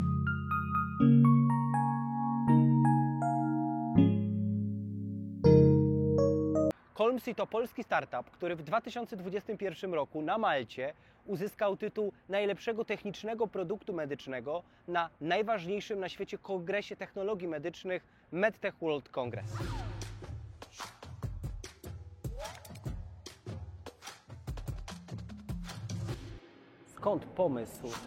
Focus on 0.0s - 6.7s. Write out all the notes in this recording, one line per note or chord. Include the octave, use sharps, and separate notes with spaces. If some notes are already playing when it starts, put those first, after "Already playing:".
Already playing: F2 C#3 F3 G#3 D#6
F6
D#6
D#6
C#3 A#3 C#4
C#6
A#5
G#5
C#3 A#3 D#4 A#5
G#5
F5
G#2 F3 G#3 C#4
F2 C#3 F3 G#3 D#4 A#4
C#5
D#5